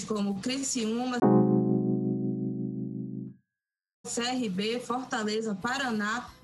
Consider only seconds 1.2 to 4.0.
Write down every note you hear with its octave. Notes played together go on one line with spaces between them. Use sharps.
C3 F#3 G#3 C4 D#4 F#4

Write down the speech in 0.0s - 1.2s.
como Criciúma,